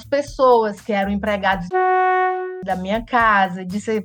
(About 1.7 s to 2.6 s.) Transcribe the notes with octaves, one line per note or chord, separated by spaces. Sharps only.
F#4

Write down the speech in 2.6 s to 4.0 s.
da minha casa, de dizer,